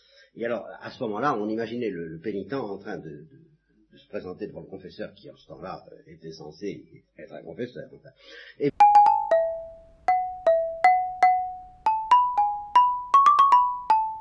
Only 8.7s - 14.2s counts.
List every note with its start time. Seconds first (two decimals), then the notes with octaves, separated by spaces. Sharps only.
8.80 G#5
8.95 G#5
9.06 A5
9.31 E5
10.08 F#5
10.47 E5
10.84 F#5
11.23 F#5
11.86 A5
12.11 B5
12.38 G#5
12.76 B5
13.14 C#6
13.26 D6
13.39 C#6
13.52 B5
13.90 A5